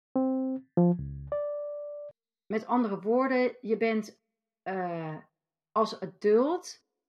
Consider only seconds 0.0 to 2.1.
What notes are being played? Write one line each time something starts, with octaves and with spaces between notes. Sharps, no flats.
C4
F3
C#2
D5